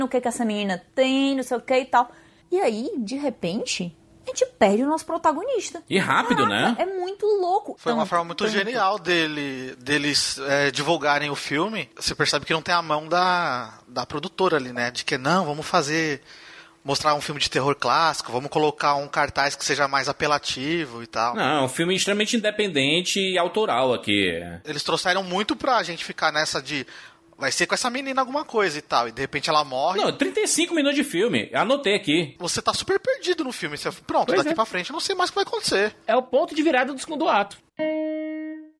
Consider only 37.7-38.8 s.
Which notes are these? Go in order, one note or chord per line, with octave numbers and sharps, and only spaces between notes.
D#4